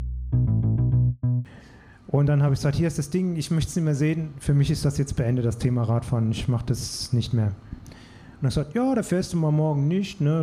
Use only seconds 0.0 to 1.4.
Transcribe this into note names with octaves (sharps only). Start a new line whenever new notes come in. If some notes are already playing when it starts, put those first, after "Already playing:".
Already playing: B1 B2
B1 B2
A1 A2
A1 A2
B1 B2
B1 B2
B2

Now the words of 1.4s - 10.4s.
Und dann habe ich gesagt, hier ist das Ding, ich möchte es nicht mehr sehen, für mich ist das jetzt beendet, das Thema Radfahren, ich mache das nicht mehr. Und er sagt, ja, da fährst du mal morgen nicht, ne?